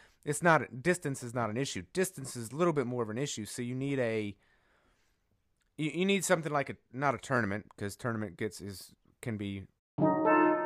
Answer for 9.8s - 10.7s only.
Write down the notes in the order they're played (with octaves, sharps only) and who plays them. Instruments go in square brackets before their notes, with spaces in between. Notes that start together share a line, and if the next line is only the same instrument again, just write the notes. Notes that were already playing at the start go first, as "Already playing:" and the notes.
[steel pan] D3 F#3 D#4
[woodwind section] D#4 F4 [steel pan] A4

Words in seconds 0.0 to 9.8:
it's not distance is not an issue. Distance is a little bit more of an issue. So you need a you, you need something like a not a tournament because tournament gets is can be